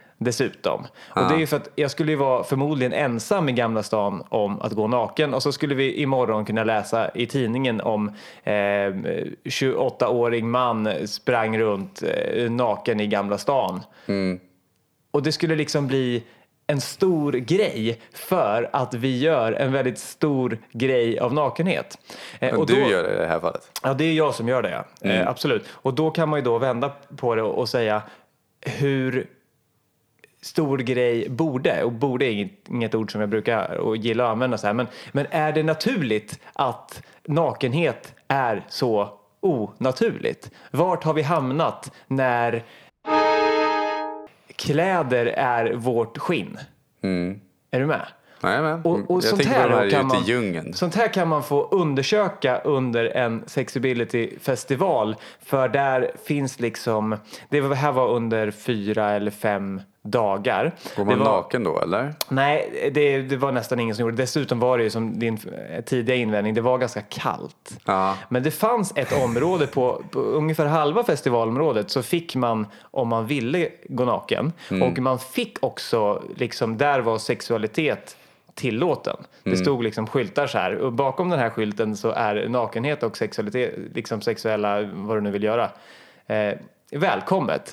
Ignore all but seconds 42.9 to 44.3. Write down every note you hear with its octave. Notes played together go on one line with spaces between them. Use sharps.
D#4 G#4 A4 G#5